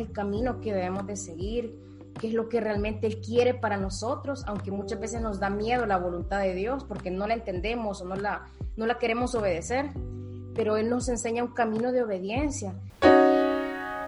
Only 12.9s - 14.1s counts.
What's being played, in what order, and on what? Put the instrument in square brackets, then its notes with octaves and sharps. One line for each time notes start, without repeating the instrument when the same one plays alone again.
[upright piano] C#4 D#4 F#4 C#5